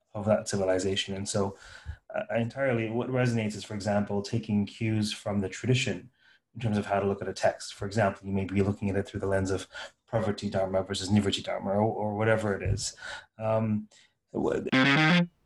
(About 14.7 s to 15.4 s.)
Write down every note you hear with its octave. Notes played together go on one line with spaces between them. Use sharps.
C3
C#3
D#3
F3